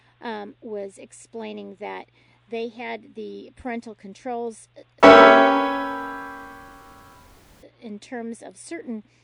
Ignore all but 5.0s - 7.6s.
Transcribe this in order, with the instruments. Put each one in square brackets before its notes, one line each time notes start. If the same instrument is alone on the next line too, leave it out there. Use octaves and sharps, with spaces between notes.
[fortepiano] A#3 C#4 G4 B4 C#5 E5